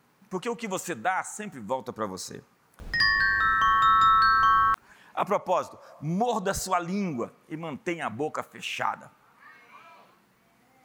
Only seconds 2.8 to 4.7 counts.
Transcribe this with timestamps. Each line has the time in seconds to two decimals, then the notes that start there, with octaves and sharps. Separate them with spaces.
2.94 A#6
3.00 C#6 A6
3.20 G6
3.40 E6
3.61 C#6
3.82 E6
4.01 E6
4.22 G6
4.43 C#6